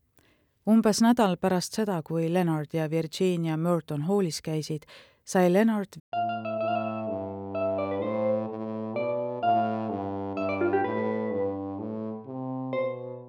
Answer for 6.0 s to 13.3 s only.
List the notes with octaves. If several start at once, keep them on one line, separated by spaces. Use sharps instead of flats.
A2 F5
F5
E5
A2 E5
F5
E5
G2
E5
D5
B4
A2 C5
A2
B2 D5
A2 F5
G2
G2 E5
D5
F4
G4
A2 B4
G2
A2
C3
B2 C5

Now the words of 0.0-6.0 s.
umbes nädal pärast seda, kui Leonard ja Virginia Merton Hallis käisid, sai Leonard